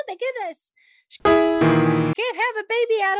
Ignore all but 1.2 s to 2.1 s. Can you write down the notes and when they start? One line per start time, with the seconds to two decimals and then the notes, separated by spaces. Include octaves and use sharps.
1.25 E4 G#4
1.61 A#2 D#3 E3